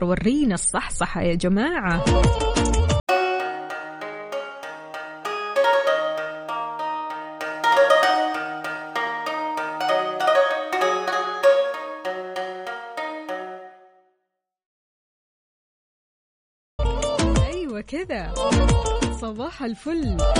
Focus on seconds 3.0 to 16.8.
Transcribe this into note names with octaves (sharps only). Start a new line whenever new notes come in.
C#4 F#4
D#3
D#3
G#3
C#4
D#3
D#3
G#3 G#4
C#4 C#5
A#4
C#5
D#3 D#5
D#3
A#3
D#4
D#3
D#3
A#4
A#3 C#5
D#5
D#4 F#5
D#3
D#3
A#3
D#4
D#3
F#5
F#3 D#5
A#3 F#5
D#5
C#5
D#4
F#4
F#3 G#4
F#4
F#3 G#4
A#3 C#5
D#4
F#3
F#3
A#3
D#4
F#3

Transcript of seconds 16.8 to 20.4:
أيوه كذا. صباح الفل.